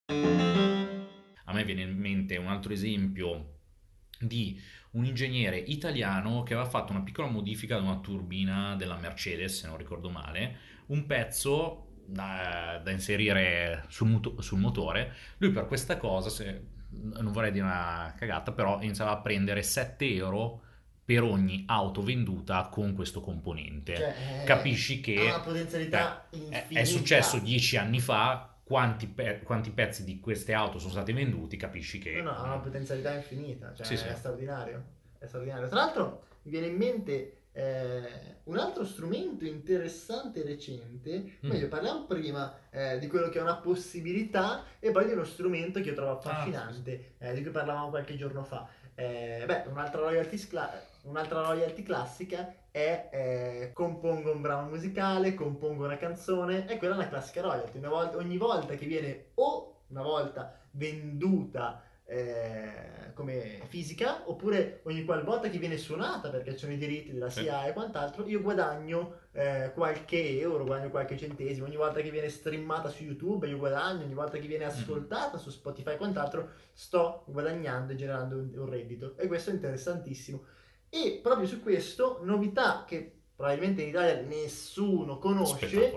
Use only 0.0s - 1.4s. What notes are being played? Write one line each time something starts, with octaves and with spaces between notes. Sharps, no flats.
D3
F2
C4
G3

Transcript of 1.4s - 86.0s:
A me viene in mente un altro esempio di un ingegnere italiano che aveva fatto una piccola modifica ad una turbina della Mercedes, se non ricordo male, un pezzo da, da inserire sul, moto- sul motore. Lui per questa cosa, se- non vorrei dire una cagata, però iniziava a prendere 7 euro per ogni auto venduta con questo componente. Cioè, eh, Capisci che ha una potenzialità è, successo dieci anni fa. Quanti, pe- quanti pezzi di queste auto sono stati venduti? Capisci che No, no, ha una potenzialità infinita, cioè Sì, sì. è straordinario. È straordinario. Tra l'altro mi viene in mente eh, un altro strumento interessante e recente, Mm. meglio parliamo prima eh, di quello che è una possibilità e poi di uno strumento che io trovo Ah, affascinante, eh, di cui parlavamo qualche giorno fa. Eh, beh, un'altra royalty, scla- un'altra royalty classica è eh, compongo un brano musicale, compongo una canzone, e quella è una classica royalty. Una volta- ogni volta che viene o una volta venduta eh, come fisica, oppure ogni qualvolta che viene suonata perché ci sono i diritti della. SIA e quant'altro, io guadagno eh, qualche euro, guadagno qualche centesimo. Ogni volta che viene streamata su YouTube, io guadagno, ogni volta che viene ascoltata su Spotify e quant'altro, sto guadagnando e generando un, un reddito. E questo è interessantissimo. E proprio su questo, novità che probabilmente in Italia nessuno conosce,